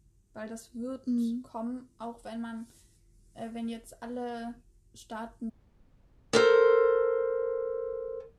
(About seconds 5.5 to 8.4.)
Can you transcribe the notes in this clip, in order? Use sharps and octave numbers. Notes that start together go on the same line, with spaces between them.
A4 A#4 C5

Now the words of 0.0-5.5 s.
weil das wird Mhm. kommen, auch wenn man, äh, wenn jetzt alle Staaten